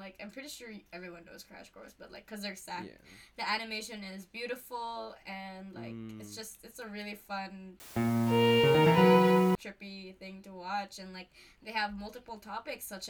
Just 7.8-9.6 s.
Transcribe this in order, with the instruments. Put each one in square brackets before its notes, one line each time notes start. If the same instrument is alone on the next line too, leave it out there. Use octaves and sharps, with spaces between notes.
[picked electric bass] A#2
[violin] A#4
[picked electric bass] C#3
D#3
E3
[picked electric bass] F#3 [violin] B4